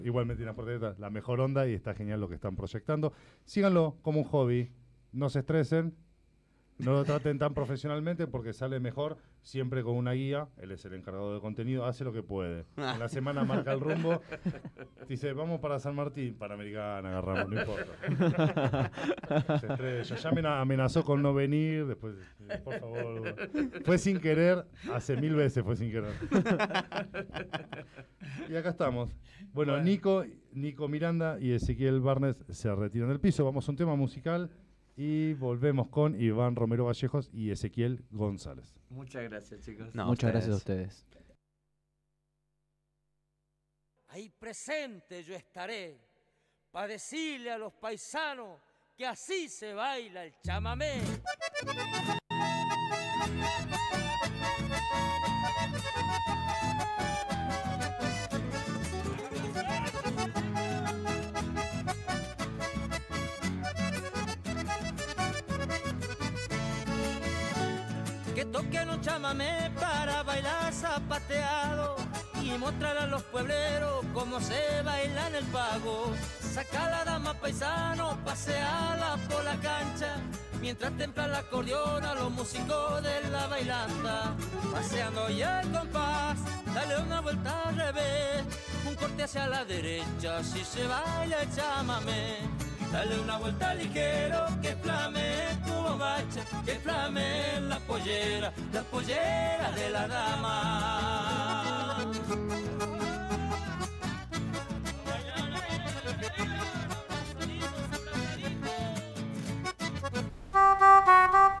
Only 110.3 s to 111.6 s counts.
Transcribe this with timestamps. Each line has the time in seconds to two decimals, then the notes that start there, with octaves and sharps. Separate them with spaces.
110.54 G4
110.80 G4
111.07 F#4
111.33 G4